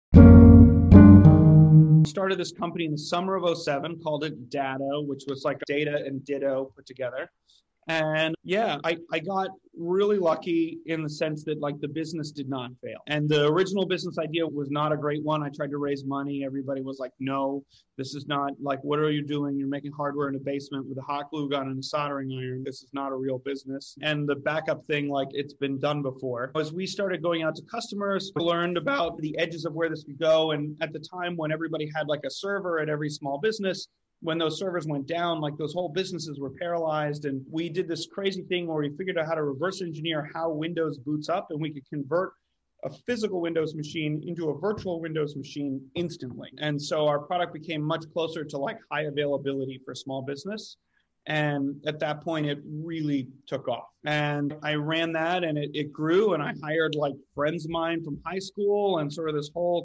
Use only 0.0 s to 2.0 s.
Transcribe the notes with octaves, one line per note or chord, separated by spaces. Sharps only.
G#1 F2 A#3 C#4
F#2 G#3 D4
D#3